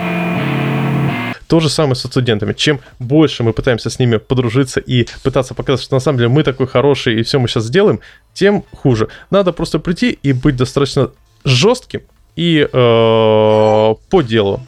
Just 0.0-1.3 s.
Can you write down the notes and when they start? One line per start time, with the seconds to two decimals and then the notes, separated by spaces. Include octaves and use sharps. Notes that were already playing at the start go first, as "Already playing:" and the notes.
Already playing: A2 F3 A3 F5
0.35 C#3 F3 A3 C4 D#4
1.08 A#2 F#3 B3 D4 F5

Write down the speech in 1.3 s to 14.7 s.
То же самое со студентами. Чем больше мы пытаемся с ними подружиться и пытаться показать, что на самом деле мы такой хороший и все мы сейчас сделаем, тем хуже. Надо просто прийти и быть достаточно жестким, и э, по делу.